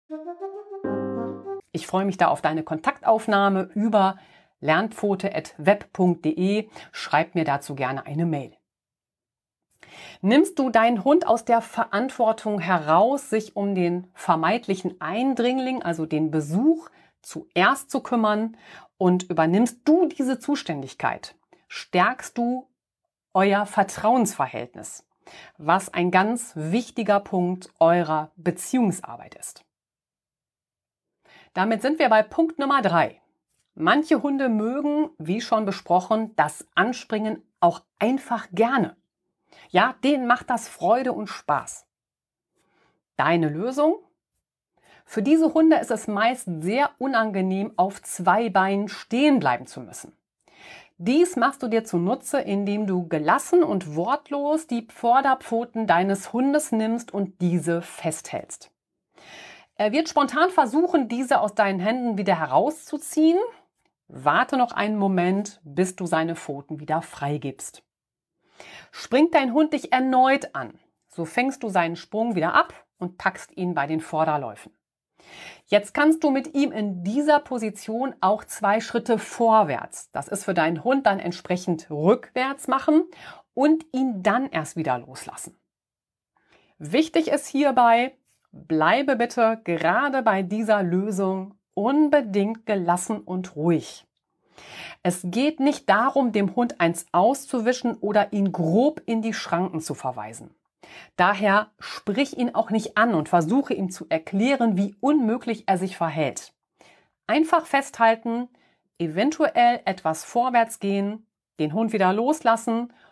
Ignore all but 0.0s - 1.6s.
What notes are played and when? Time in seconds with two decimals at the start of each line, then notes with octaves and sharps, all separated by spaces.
0.10 D#4
0.24 F4
0.40 G4
0.55 G#4
0.70 G4
0.84 G#2 G3 G#3 C4
1.14 A#3
1.44 G4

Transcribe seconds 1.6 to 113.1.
Ich freue mich da auf deine Kontaktaufnahme über lernpfote.web.de. Schreib mir dazu gerne eine Mail. Nimmst du deinen Hund aus der Verantwortung heraus, sich um den vermeintlichen Eindringling, also den Besuch, zuerst zu kümmern und übernimmst du diese Zuständigkeit, stärkst du euer Vertrauensverhältnis, was ein ganz wichtiger Punkt eurer Beziehungsarbeit ist. Damit sind wir bei Punkt Nummer drei. Manche Hunde mögen, wie schon besprochen, das Anspringen auch einfach gerne. Ja, denen macht das Freude und Spaß. Deine Lösung? Für diese Hunde ist es meist sehr unangenehm, auf zwei Beinen stehen bleiben zu müssen. Dies machst du dir zunutze, indem du gelassen und wortlos die Vorderpfoten deines Hundes nimmst und diese festhältst. Er wird spontan versuchen, diese aus deinen Händen wieder herauszuziehen. Warte noch einen Moment, bis du seine Pfoten wieder freigibst. Springt dein Hund dich erneut an, so fängst du seinen Sprung wieder ab und packst ihn bei den Vorderläufen. Jetzt kannst du mit ihm in dieser Position auch zwei Schritte vorwärts. Das ist für deinen Hund dann entsprechend rückwärts machen und ihn dann erst wieder loslassen. Wichtig ist hierbei, bleibe bitte gerade bei dieser Lösung unbedingt gelassen und ruhig. Es geht nicht darum, dem Hund eins auszuwischen oder ihn grob in die Schranken zu verweisen. Daher sprich ihn auch nicht an und versuche ihm zu erklären, wie unmöglich er sich verhält. Einfach festhalten, eventuell etwas vorwärts gehen, den Hund wieder loslassen